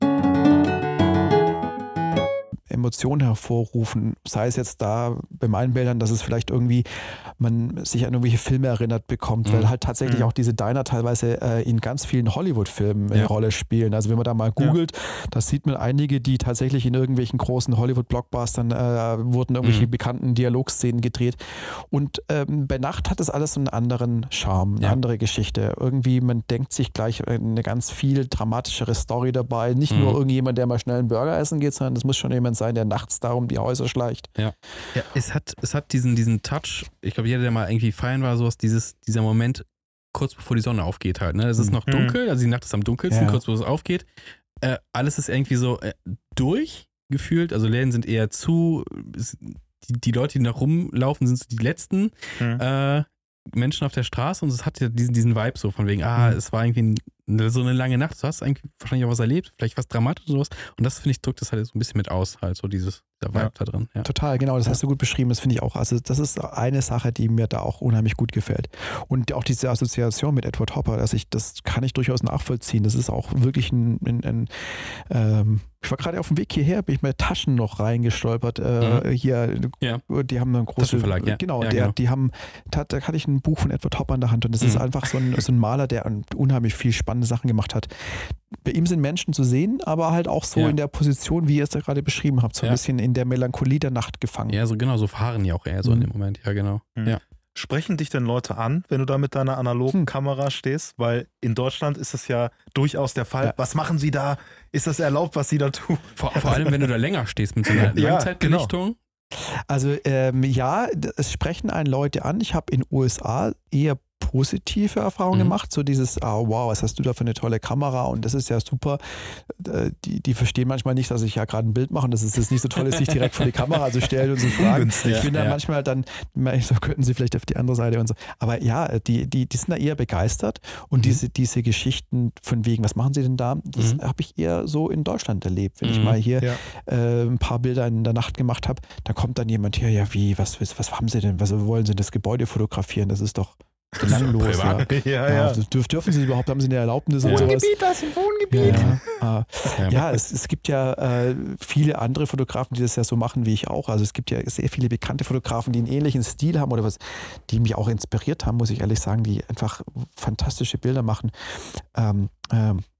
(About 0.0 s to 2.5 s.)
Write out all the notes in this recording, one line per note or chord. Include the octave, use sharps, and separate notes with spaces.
D3 C#4
F#2
C#4
D3
D4
F#2
D3 F#4
D3
F#2 E4
D3
E3 G#4
E2
B3
B3
E3
E2 C#5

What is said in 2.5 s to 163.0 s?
Emotionen hervorrufen. Sei es jetzt da bei meinen Bildern, dass es vielleicht irgendwie man sich an irgendwelche Filme erinnert bekommt, mhm. weil halt tatsächlich mhm. auch diese Diner teilweise äh, in ganz vielen Hollywood-Filmen eine Ja. Rolle spielen. Also wenn man da mal googelt, da sieht man einige, die tatsächlich in irgendwelchen großen Hollywood-Blockbustern äh, wurden irgendwelche Mhm. bekannten Dialogszenen gedreht. Und ähm, bei Nacht hat das alles einen anderen Charme, eine Ja. andere Geschichte. Irgendwie, man denkt sich gleich eine ganz viel dramatischere Story dabei. Nicht Mhm. nur irgendjemand, der mal schnell einen Burger essen geht, sondern es muss schon jemand sein, der nachts da um die Häuser schleicht. Ja, es hat, es hat diesen, diesen Touch, ich glaube, jeder, der mal irgendwie feiern war, sowas, dieses, dieser Moment kurz bevor die Sonne aufgeht halt. Ne? Es ist Mhm. noch dunkel, also die Nacht ist am dunkelsten, Ja. kurz bevor es aufgeht. Äh, alles ist irgendwie so äh, durch gefühlt, also Läden sind eher zu, die, die Leute, die noch rumlaufen, sind so die letzten Mhm. äh, Menschen auf der Straße und es hat ja diesen, diesen Vibe so von wegen, ah, Mhm. es war irgendwie ein, so eine lange Nacht, du hast eigentlich wahrscheinlich auch was erlebt, vielleicht was Dramatisches oder sowas und das finde ich drückt das halt so ein bisschen mit aus, halt so dieses, der Vibe Ja. da drin. Ja. Total, genau, das Ja. hast du gut beschrieben, das finde ich auch. Also das ist eine Sache, die mir da auch unheimlich gut gefällt. Und auch diese Assoziation mit Edward Hopper, dass ich, das kann ich durchaus nachvollziehen. Das ist auch wirklich ein, ein, ein ähm, ich war gerade auf dem Weg hierher, bin ich mit Taschen noch reingestolpert. Äh, Hier, Ja. die haben einen großen Taschenverlag, ja. Genau, Ja, der, genau. die haben, da, da hatte ich ein Buch von Edward Hopper in der Hand und das ist Mhm. einfach so ein, so ein Maler, der unheimlich viel spannende Sachen gemacht hat. Bei ihm sind Menschen zu sehen, aber halt auch so Ja. in der Position, wie ihr es da gerade beschrieben habt, so ein Ja. bisschen in der Melancholie der Nacht gefangen. Ja, so genau, so fahren die auch eher so in Mhm. dem Moment, ja, genau. Mhm. Ja. Sprechen dich denn Leute an, wenn du da mit deiner analogen Hm. Kamera stehst? Weil in Deutschland ist es ja durchaus der Fall. Ja. Was machen sie da? Ist das erlaubt, was sie da tun? Vor, vor allem, wenn du da länger stehst mit so einer Ja, Langzeitbelichtung. Also ähm, ja, es sprechen einen Leute an. Ich habe in USA eher positive Erfahrungen Mhm. gemacht. So dieses, ah, wow, was hast du da für eine tolle Kamera und das ist ja super. Äh, Die, die verstehen manchmal nicht, dass ich ja gerade ein Bild mache und das ist jetzt nicht so toll, ist, sich direkt vor die Kamera zu stellen und zu fragen. Ich bin da Ja. manchmal dann, so könnten sie vielleicht auf die andere Seite und so. Aber ja, die, die, die sind da eher begeistert und Mhm. diese, diese Geschichten von wegen, was machen sie denn da? Das Mhm. habe ich eher so in Deutschland erlebt. Wenn ich Mhm. mal hier Ja. äh, ein paar Bilder in der Nacht gemacht habe, da kommt dann jemand her, ja wie, was, was, was haben sie denn, was wollen sie das Gebäude fotografieren? Das ist doch belanglos. Ja. Ja, Ja, ja. dürf, dürfen sie überhaupt, haben sie eine Erlaubnis Ja. sowas? das ist ein Wohngebiet. Ja, äh, ja es, es gibt ja äh, viele andere Fotografen, die das ja so machen wie ich auch. Also es gibt ja sehr viele bekannte Fotografen, die einen ähnlichen Stil haben oder was, die mich auch inspiriert haben, muss ich ehrlich sagen, die einfach fantastische Bilder machen. Ähm, ähm,